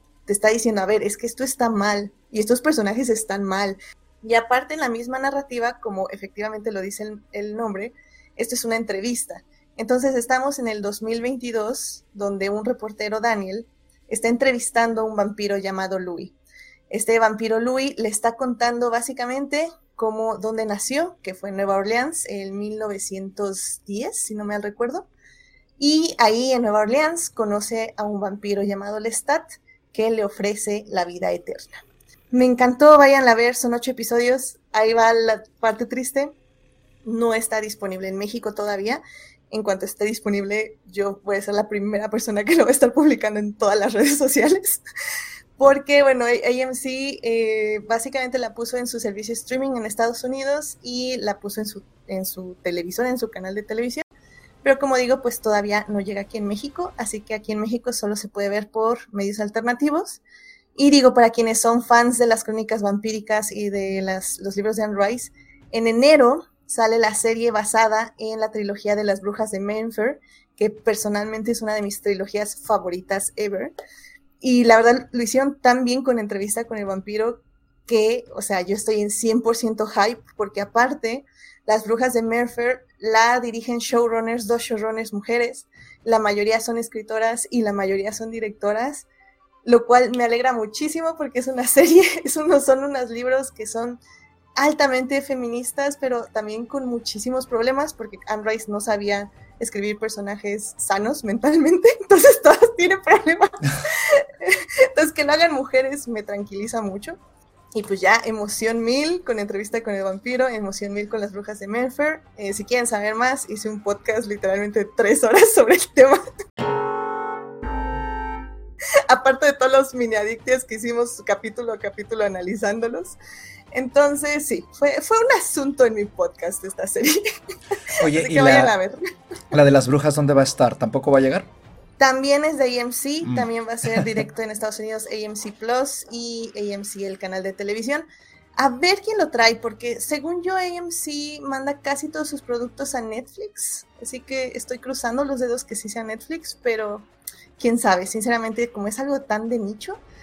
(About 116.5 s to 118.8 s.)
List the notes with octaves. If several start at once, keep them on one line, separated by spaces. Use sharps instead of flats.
C#3 A#3 C4 F#4 A4
G#1 C4 A4 G5 A#5